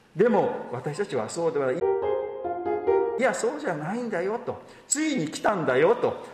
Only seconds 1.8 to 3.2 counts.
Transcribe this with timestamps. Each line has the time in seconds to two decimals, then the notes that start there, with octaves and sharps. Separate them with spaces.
1.81 G4 A#4
2.02 G#4 C5
2.44 F4
2.66 F4 G#4
2.87 G4 A#4